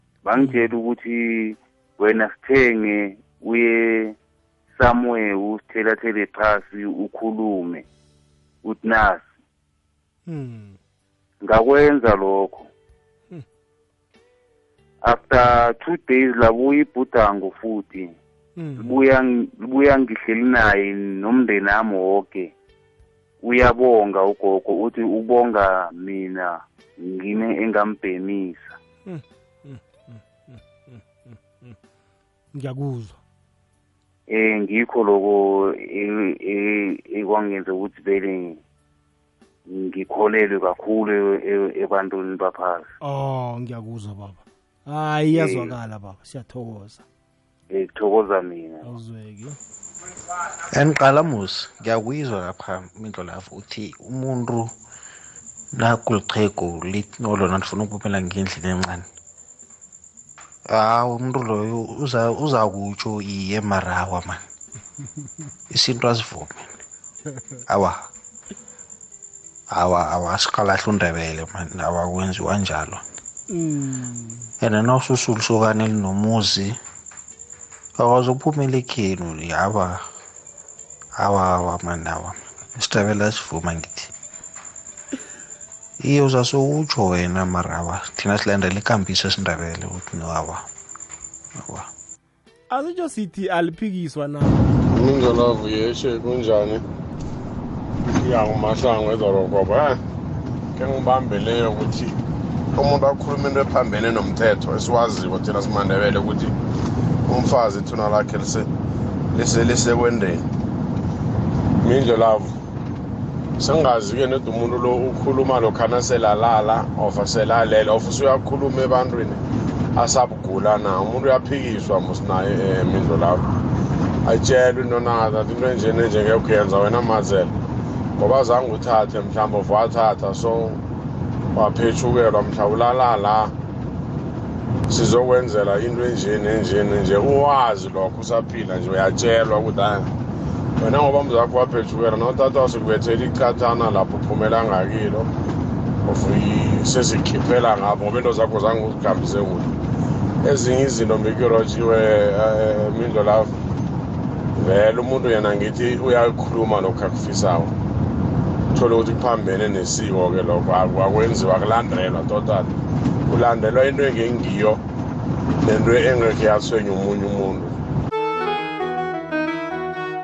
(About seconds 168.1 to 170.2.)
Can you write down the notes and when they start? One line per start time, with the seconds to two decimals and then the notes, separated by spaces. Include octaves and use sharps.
168.11 D#3 A4
168.33 E2
168.39 F#4
168.44 G#4
168.56 D#3
168.78 E2 F#4
168.96 D#3 F#4
169.12 E4
169.23 E2
169.29 D#4
169.46 D#3 E4
169.68 E2 F#4
169.92 D#3 F#4